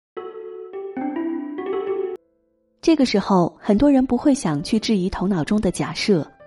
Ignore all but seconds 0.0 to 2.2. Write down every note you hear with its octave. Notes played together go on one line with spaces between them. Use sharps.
F#4 A4
G4
C4
D4
E4
F#4
G4
F#4 A4
G4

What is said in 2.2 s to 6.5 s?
这个时候，很多人不会想去质疑头脑中的假设，